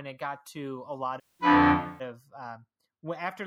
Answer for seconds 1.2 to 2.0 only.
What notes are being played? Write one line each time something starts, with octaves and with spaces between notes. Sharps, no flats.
F2 D3 F3 B4